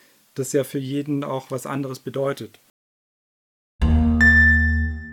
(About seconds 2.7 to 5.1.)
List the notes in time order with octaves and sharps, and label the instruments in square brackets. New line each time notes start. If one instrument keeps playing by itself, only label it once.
[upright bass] D#2
[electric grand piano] A6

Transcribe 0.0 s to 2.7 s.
das ja für jeden auch was anderes bedeutet.